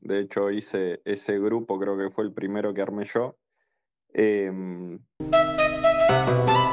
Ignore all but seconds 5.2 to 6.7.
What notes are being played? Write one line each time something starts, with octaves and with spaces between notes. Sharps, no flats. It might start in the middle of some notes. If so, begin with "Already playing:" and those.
Already playing: C3 D#3
E5
D#5
E5
E5
C3 F#5
B2
C3 A5
B5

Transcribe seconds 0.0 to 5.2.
De hecho, hice ese grupo, creo que fue el primero que armé yo, eh,